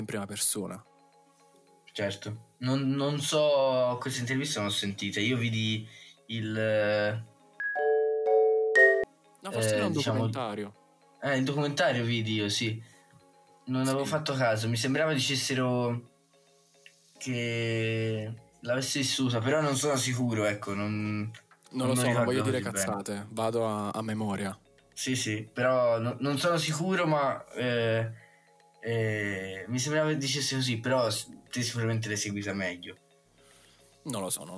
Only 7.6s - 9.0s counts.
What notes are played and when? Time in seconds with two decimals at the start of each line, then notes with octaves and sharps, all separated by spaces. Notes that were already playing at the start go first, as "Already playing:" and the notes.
Already playing: G#6
7.76 A4 D5 F#5
8.26 A4 C#5 F#5
8.75 G4 C5 E5 A#6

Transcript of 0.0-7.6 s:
in prima persona. Certo, non, non so, queste interviste non ho sentite, io vidi il...